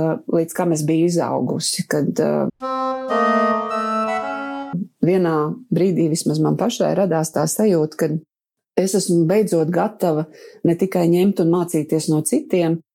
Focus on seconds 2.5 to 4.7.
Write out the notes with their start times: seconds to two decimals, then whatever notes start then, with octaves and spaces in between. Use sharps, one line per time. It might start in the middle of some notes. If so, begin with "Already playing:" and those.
2.62 C4
3.10 A3 A#3 D#5
3.70 A3 E6
4.07 E5 F#5 B5 E6
4.22 C#4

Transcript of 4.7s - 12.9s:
vienā brīdī vismaz man pašai radās tā sajūta, ka es esmu beidzot gatava ne tikai ņemt un mācīties no citiem,